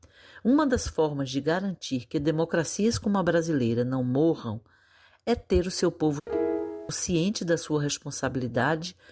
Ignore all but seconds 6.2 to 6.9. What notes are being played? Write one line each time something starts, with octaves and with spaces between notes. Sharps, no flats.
E4 G#4 A#4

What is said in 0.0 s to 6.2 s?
Uma das formas de garantir que democracias como a brasileira não morram é ter o seu povo